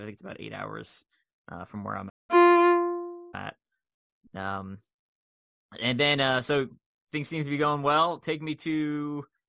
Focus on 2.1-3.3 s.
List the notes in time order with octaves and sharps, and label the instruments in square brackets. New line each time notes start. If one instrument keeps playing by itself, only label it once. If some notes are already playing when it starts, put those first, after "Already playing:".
[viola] F4